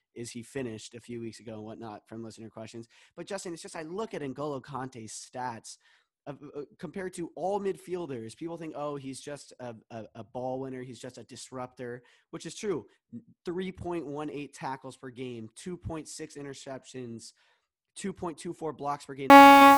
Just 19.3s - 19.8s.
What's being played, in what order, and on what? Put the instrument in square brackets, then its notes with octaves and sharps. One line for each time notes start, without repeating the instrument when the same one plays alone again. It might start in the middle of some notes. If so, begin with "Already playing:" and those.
Already playing: [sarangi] C#4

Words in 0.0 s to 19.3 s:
is he finished a few weeks ago and whatnot from listener questions. But Justin, it's just I look at N'Golo Kante's stats. Uh, uh, compared to all midfielders, people think, oh, he's just a, a, a, ball winner. He's just a disruptor, which is true. 3.18 tackles per game, 2.6 interceptions, 2.24 blocks per game.